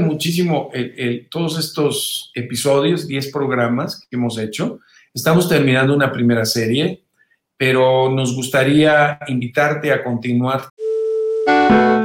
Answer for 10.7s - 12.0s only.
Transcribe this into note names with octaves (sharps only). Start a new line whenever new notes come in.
A4
D4 F#4
B2 A3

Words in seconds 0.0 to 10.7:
muchísimo todos estos episodios, 10 programas que hemos hecho. Estamos terminando una primera serie, pero nos gustaría invitarte a continuar